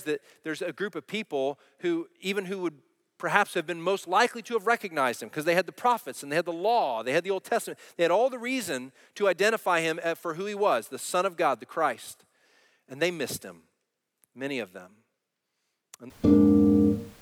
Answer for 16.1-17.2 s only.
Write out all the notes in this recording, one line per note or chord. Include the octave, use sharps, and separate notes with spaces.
F2 G#2 A#3 D4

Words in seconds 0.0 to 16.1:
that there's a group of people who, even who would perhaps have been most likely to have recognized him because they had the prophets and they had the law, they had the Old Testament, they had all the reason to identify him for who he was the Son of God, the Christ. And they missed him, many of them. And